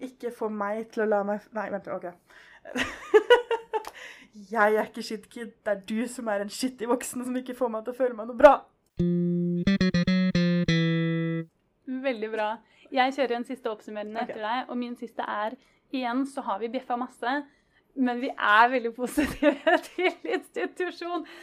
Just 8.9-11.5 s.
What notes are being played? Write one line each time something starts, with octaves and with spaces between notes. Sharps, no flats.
F3
G3
F#3
F3
F#3
F3
E3